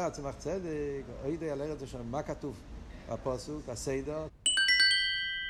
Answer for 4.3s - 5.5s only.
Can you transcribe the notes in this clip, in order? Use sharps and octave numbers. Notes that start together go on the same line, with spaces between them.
F#7
G6
B6
G6
G7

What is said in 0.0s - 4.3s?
הצמח צדק, הוידוי על ארץ ושמיים, מה כתוב? הפוסוק, הסיידר,